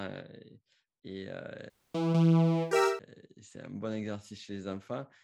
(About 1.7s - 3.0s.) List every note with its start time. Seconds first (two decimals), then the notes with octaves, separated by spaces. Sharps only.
1.94 E3
2.14 E3
2.71 G4 A#4 E5 E6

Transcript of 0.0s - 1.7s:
Euh, et